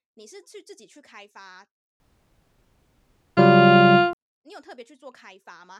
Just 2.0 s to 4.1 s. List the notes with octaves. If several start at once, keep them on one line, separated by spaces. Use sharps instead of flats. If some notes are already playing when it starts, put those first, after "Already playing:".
C#3 F#3 G3 F4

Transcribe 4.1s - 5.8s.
你有特别去做开发吗？